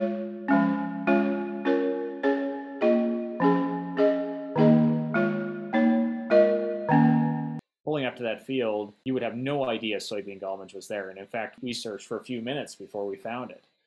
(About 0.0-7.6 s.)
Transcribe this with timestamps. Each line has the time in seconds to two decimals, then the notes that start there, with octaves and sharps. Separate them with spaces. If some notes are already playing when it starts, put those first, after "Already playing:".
Already playing: G#3 F4 C#5
0.48 F3 G#3 C#4
1.07 G#3 C#4 F4 C#5
1.65 C#4 F4 A#4 C#5
2.23 C#4 G#4 C#5
2.81 A#3 F4 G#4 D#5
3.40 F3 C#4 G#4
3.97 C#4 G#4 D#5
4.56 D#3 A#3 D#4 G#4 D#5
5.14 G#3 F4 C#5
5.73 A#3 D#4 C#5
6.30 G#3 F4 A#4 D#5
6.89 D#3 A#3 C#4